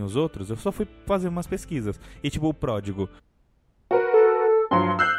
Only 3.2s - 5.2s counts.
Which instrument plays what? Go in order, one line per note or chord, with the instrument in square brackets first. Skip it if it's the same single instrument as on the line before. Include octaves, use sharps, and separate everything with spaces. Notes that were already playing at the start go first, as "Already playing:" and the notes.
[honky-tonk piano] F#4 A#4 B4
[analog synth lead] A4
[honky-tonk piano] G2 F3 F#3 [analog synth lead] C6
[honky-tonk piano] E6 F#6 G6 [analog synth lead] C7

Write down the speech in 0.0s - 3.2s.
os outros, eu só fui fazer umas pesquisas. E tipo, o pródigo.